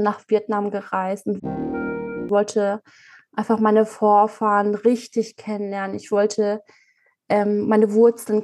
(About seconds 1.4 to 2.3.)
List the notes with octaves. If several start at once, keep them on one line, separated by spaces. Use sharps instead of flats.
C2 D#3
D#1
A#4
A#1